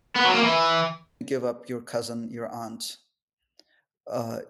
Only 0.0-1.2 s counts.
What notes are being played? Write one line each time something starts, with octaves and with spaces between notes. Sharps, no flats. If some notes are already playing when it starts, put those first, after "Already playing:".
B3
F#3
A#3
E3